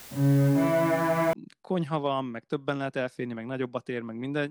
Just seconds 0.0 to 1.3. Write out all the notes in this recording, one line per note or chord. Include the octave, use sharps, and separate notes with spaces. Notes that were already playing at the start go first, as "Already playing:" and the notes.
C#3
E3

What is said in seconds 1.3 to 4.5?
konyha van, meg többen lehet elférni, meg nagyobbat ér, meg minden.